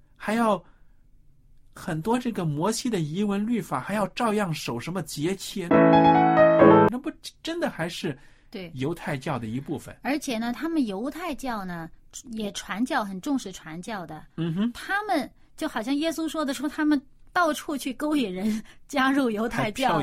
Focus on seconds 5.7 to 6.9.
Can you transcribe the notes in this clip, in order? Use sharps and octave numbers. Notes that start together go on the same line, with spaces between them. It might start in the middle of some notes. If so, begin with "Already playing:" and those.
E3 A3 C#4 E5
G#5
G#5
F#5
D#5
A2 E3 G#3 C#5
A4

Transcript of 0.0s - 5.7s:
还要很多这个摩西的遗文律法，还要照样守什么节气？